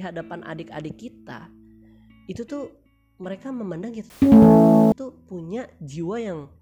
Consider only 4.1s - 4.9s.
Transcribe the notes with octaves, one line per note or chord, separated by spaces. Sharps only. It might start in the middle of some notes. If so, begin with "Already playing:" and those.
C#4
A3
E3